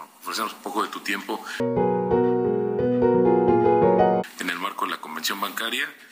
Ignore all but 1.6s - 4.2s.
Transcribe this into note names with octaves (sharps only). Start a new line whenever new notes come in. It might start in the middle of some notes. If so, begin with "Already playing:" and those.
Already playing: B2 A#4 C#5
F#3 G#4 B4
B2 F#4 A#4
G#3
B2 B3
F#4 A#4
F#3
F4 G#4
A#2 F4 G#4
G#4 B4
F#3 A#4 C#5
D#5 F#5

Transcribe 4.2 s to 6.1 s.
en el marco de la convención bancaria